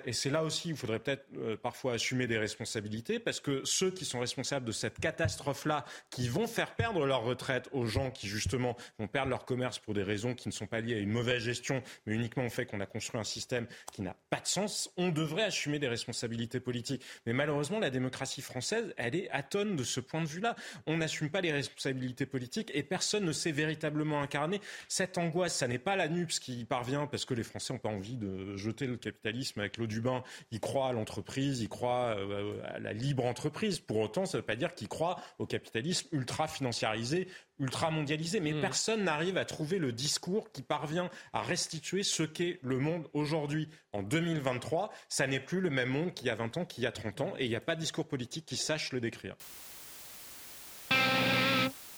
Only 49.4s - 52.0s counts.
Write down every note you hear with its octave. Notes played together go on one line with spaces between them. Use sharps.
B1 C4